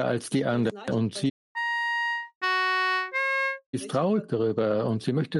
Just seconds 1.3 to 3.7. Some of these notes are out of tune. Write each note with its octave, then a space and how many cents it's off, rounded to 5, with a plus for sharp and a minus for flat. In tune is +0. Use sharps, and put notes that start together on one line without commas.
A#5 +15
F#4 +5
C#5 -45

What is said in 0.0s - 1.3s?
als die anderen und sie